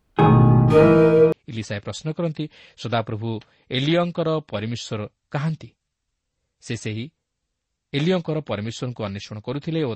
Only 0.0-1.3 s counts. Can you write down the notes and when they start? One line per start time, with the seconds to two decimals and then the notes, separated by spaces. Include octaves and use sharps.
0.19 A1 G#2 B2 D#3 G#4
0.71 E3 D#4 A#4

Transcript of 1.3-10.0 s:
ଇଲିସାଏ ପ୍ରଶ୍ନ କରନ୍ତି ସଦାପ୍ରଭୁ ଏଲିଓଙ୍କର ପରମେଶ୍ୱର କାହାନ୍ତି? ସେ ସେହି ଏଲିଓଙ୍କର ପରମେଶ୍ୱରଙ୍କୁ ଅନ୍ୱେଷଣ କରୁଥିଲେ ଓ